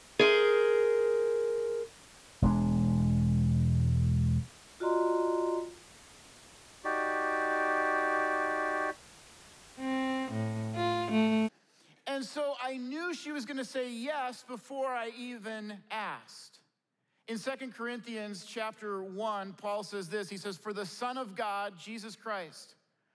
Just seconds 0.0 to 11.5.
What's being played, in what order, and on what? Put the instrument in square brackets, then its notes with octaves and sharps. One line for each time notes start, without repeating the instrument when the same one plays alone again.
[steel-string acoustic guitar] G#4 A#4 C5
[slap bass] E1 G#3 D4
[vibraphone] F4 F#4 D5 D#5 A#5 C6
[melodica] D#4 F#4 G4 D5
[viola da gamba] C4
A2
F4
A3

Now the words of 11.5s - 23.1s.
And so I knew she was going to say yes before I even asked. In Second Corinthians chapter 1, Paul says this. He says, For the Son of God, Jesus Christ,